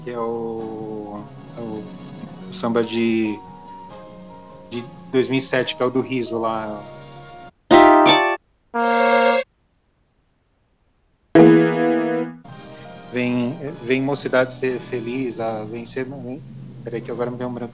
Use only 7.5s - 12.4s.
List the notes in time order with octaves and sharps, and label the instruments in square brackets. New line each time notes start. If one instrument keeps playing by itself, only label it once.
[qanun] D#4 F4 G4 E5
D5 A5 C#6 D6
[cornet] A#3 [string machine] C5 C#5 C6
[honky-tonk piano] E3 A#3 B3 [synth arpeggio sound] E4 G#4